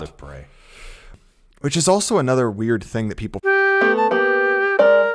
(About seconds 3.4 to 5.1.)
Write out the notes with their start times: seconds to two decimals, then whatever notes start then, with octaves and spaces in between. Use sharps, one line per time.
3.44 G4
3.81 A3 B3
3.96 A5
4.11 A#3 B3 G4
4.79 G#3 A#4 D5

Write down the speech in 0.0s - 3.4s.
lot of prey. Which is also another weird thing that people